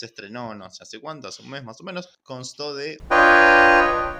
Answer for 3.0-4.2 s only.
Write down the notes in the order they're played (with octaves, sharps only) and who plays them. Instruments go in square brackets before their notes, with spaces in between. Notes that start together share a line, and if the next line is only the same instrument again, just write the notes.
[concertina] D4 F4 B4 C#5 D#5 G5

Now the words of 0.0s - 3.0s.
estrenó no sé hace cuánto, hace un mes más o menos. Constó de